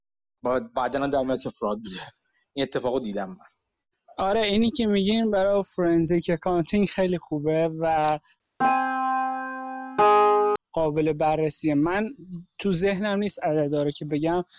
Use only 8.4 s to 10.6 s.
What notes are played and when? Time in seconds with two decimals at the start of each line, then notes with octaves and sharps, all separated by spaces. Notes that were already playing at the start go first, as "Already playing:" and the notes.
8.60 C4 G#5
9.98 G#3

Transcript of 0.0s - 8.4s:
بعد بعدا در میاد که fraud بوده. این اتفاقو دیدم من. آره اینی که میگین برای forensic accounting خیلی خوبه و